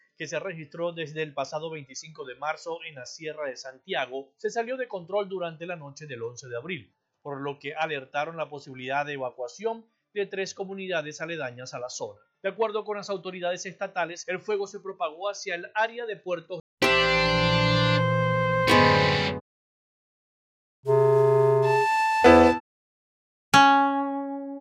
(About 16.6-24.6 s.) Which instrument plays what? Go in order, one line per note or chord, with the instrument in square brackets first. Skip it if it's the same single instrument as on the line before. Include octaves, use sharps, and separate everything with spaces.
[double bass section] A#1 E3 [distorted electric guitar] D4 [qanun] G4 E5 [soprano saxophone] C5
[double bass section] F#2 A2 D3 [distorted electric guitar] G3 C#4 [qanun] G#3 B3 C#6
[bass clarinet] C3 [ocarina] G#4
[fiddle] A5
[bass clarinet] E2 [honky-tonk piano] B3 E4 [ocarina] C5
[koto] C#4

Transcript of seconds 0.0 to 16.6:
que se registró desde el pasado 25 de marzo en la Sierra de Santiago se salió de control durante la noche del 11 de abril, por lo que alertaron la posibilidad de evacuación de tres comunidades aledañas a la zona. De acuerdo con las autoridades estatales, el fuego se propagó hacia el área de Puerto